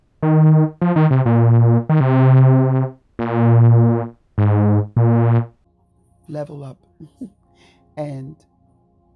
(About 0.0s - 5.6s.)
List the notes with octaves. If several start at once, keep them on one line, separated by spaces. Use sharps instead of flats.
D#3
F3
D#3
C3
A#2
D#3
C3
A#2
G#2
A#2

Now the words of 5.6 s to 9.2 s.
level up, and